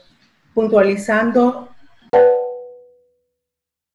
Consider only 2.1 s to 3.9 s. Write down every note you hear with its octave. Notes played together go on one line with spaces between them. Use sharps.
B4 C5 D5 F#5 G5 A5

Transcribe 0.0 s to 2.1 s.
puntualizando